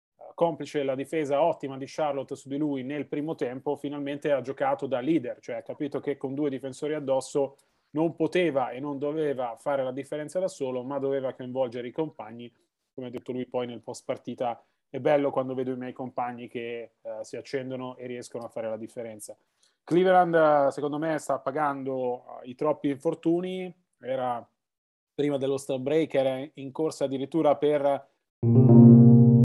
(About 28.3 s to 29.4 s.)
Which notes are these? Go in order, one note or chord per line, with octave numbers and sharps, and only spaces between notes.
A#2
C3
A#2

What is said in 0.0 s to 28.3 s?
complice la difesa ottima di Charlotte su di lui nel primo tempo, finalmente ha giocato da leader, cioè ha capito che con due difensori addosso non poteva e non doveva fare la differenza da solo, ma doveva coinvolgere i compagni. Come ha detto lui poi nel post partita, è bello quando vedo i miei compagni che uh, si accendono e riescono a fare la differenza. Cleveland, secondo me, sta pagando i troppi infortuni. Era prima dello stall break, era in corsa addirittura per